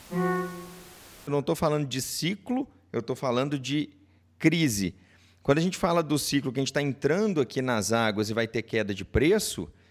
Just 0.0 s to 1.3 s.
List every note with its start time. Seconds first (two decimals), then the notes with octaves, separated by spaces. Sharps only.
0.11 F3 F#4